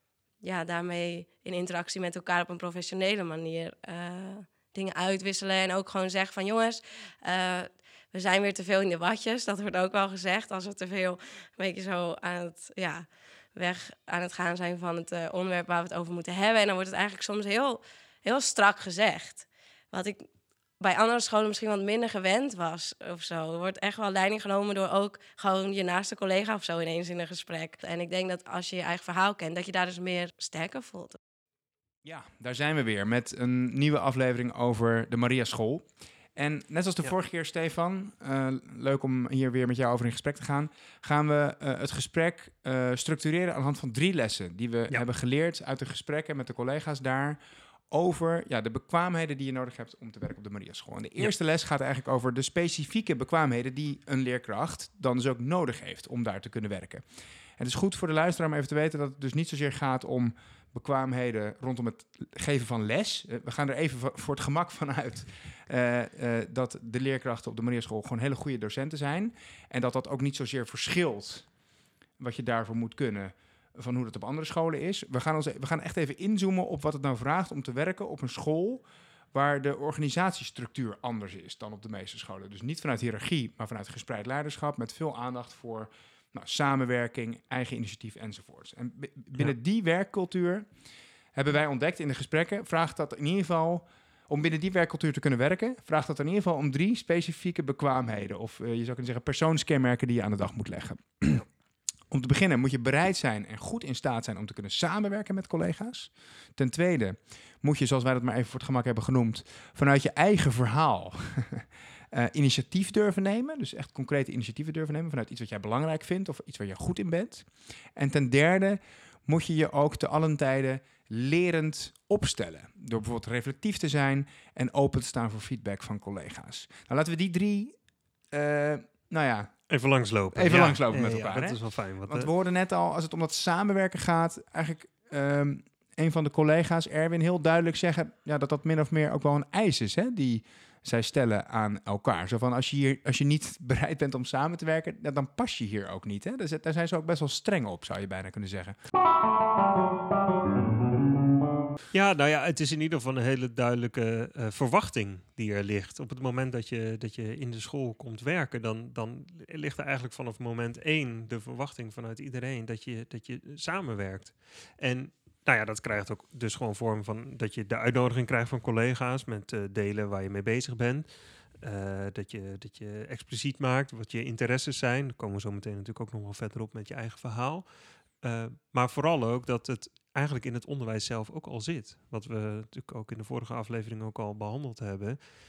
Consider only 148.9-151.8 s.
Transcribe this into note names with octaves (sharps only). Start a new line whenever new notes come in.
F#4
E4
A3
A3
G3
F#3
G3
F#3
G2
B2
A2
B2
B2
C#3
C#3
D3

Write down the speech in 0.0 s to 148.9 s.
ja, daarmee in interactie met elkaar op een professionele manier uh, dingen uitwisselen. En ook gewoon zeggen van jongens, uh, we zijn weer te veel in de watjes. Dat wordt ook wel gezegd. Als we te veel een beetje zo aan het, ja, weg aan het gaan zijn van het uh, onderwerp waar we het over moeten hebben. En dan wordt het eigenlijk soms heel, heel strak gezegd. Wat ik bij andere scholen misschien wat minder gewend was of zo. Er wordt echt wel leiding genomen door ook gewoon je naaste collega of zo ineens in een gesprek. En ik denk dat als je je eigen verhaal kent, dat je daar dus meer sterker voelt. Ja, daar zijn we weer met een nieuwe aflevering over de Maria School. En net als de ja. vorige keer, Stefan, uh, leuk om hier weer met jou over in gesprek te gaan, gaan we uh, het gesprek uh, structureren aan de hand van drie lessen die we ja. hebben geleerd uit de gesprekken met de collega's daar over ja, de bekwaamheden die je nodig hebt om te werken op de Maria School. En de eerste ja. les gaat eigenlijk over de specifieke bekwaamheden die een leerkracht dan dus ook nodig heeft om daar te kunnen werken. En het is goed voor de luisteraar om even te weten dat het dus niet zozeer gaat om bekwaamheden rondom het geven van les. Uh, we gaan er even voor het gemak vanuit uh, uh, dat de leerkrachten op de Maria School gewoon hele goede docenten zijn. En dat dat ook niet zozeer verschilt wat je daarvoor moet kunnen van hoe dat op andere scholen is. We gaan, ons, we gaan echt even inzoomen op wat het nou vraagt om te werken op een school waar de organisatiestructuur anders is dan op de meeste scholen. Dus niet vanuit hiërarchie, maar vanuit gespreid leiderschap met veel aandacht voor nou, samenwerking, eigen initiatief enzovoorts. En binnen ja. die werkcultuur hebben wij ontdekt in de gesprekken, vraagt dat in ieder geval, om binnen die werkcultuur te kunnen werken, vraagt dat in ieder geval om drie specifieke bekwaamheden. Of uh, je zou kunnen zeggen persoonskenmerken die je aan de dag moet leggen. Om te beginnen moet je bereid zijn en goed in staat zijn om te kunnen samenwerken met collega's. Ten tweede moet je, zoals wij dat maar even voor het gemak hebben genoemd, vanuit je eigen verhaal uh, initiatief durven nemen. Dus echt concrete initiatieven durven nemen vanuit iets wat jij belangrijk vindt of iets waar je goed in bent. En ten derde moet je je ook te allen tijden lerend opstellen. Door bijvoorbeeld reflectief te zijn en open te staan voor feedback van collega's. Nou, laten we die drie, uh, nou ja, Even langslopen. Even ja. langslopen met elkaar. Dat is wel fijn. Want, want we hoorden net al, als het om dat samenwerken gaat, eigenlijk um, een van de collega's, Erwin, heel duidelijk zeggen ja, dat dat min of meer ook wel een eis is hè, die zij stellen aan elkaar. Zo van als je, hier, als je niet bereid bent om samen te werken, dan pas je hier ook niet. Hè? Dus, daar zijn ze ook best wel streng op, zou je bijna kunnen zeggen.